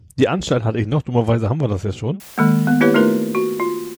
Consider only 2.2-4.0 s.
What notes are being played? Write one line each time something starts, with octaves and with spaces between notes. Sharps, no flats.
D#3 G#3 A#3
B3
A#3 E4 G4 B4 C#5
A3 D#4 F4 A#4 B4
F#4
F4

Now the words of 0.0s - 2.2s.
Die Anstalt hatte ich noch. Dummerweise haben wir das ja schon.